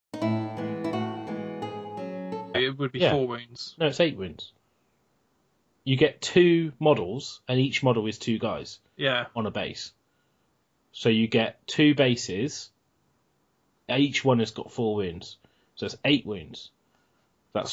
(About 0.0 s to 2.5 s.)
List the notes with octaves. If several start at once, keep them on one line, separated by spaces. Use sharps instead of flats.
D#4
A2 E4
E3 G#3 B3
E4
A2 F#4
E3 G#3 B3
G#2 G#4
F#3 C#4
A4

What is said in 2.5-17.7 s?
Yeah. it would be Yeah. four wounds. No, it's eight wounds. You get two models, and each model is two guys. Yeah. on a base. So you get two bases. Each one has got four wounds. So it's eight wounds. That's